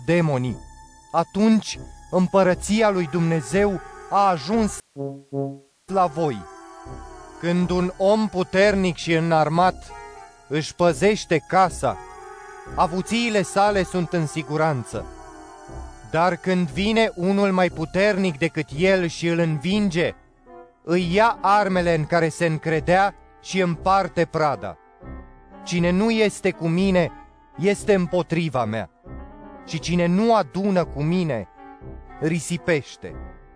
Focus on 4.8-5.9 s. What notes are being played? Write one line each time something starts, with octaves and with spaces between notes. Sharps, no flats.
C#3
C#3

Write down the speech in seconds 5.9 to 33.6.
la voi. Când un om puternic și înarmat își păzește casa, avuțiile sale sunt în siguranță. Dar când vine unul mai puternic decât el și îl învinge, îi ia armele în care se încredea și împarte prada. Cine nu este cu mine, este împotriva mea. Și cine nu adună cu mine, risipește.